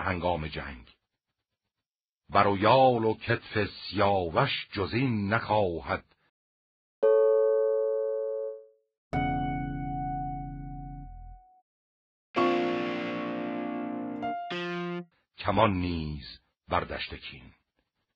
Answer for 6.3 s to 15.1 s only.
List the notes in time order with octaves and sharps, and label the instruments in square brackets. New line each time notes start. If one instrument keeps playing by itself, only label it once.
[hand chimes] A4 C#5
[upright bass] E1 [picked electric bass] E2 C#3 [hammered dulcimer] F#5
[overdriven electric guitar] A#3 D4 [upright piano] C4 F4 C#6
[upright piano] F5
[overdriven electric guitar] F3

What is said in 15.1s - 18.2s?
کمان نیز بر دشت کین